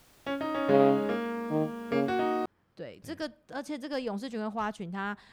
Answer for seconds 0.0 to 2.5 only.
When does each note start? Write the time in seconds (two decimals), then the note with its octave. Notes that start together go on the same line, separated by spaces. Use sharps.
0.26 C#4
0.41 D#4
0.54 C#4
0.69 C#3 G#3
1.09 A#3
1.50 D#3
1.91 C#3 A#3
2.08 F#4
2.19 D#4